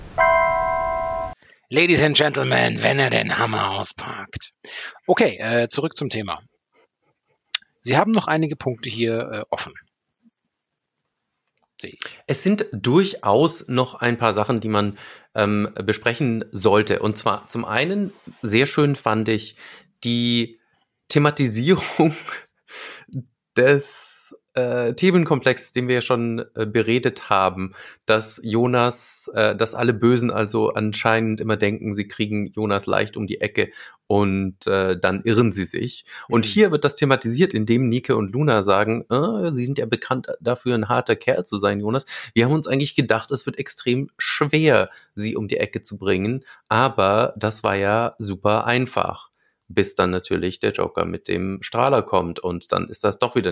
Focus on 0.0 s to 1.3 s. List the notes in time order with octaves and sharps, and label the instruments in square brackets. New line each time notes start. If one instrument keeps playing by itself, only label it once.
[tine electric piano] E5 F#5 B5 C6 G6 C7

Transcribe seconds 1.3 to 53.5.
Ladies and Gentlemen, wenn er den Hammer auspackt. Okay, äh, zurück zum Thema. Sie haben noch einige Punkte hier äh, offen. Es sind durchaus noch ein paar Sachen, die man ähm, besprechen sollte. Und zwar zum einen, sehr schön fand ich die Thematisierung des äh, Themenkomplex, den wir ja schon äh, beredet haben, dass Jonas, äh, dass alle Bösen also anscheinend immer denken, sie kriegen Jonas leicht um die Ecke und äh, dann irren sie sich. Und mhm. hier wird das thematisiert, indem Nike und Luna sagen, äh, sie sind ja bekannt dafür, ein harter Kerl zu sein, Jonas. Wir haben uns eigentlich gedacht, es wird extrem schwer, sie um die Ecke zu bringen, aber das war ja super einfach bis dann natürlich der Joker mit dem Strahler kommt und dann ist das doch wieder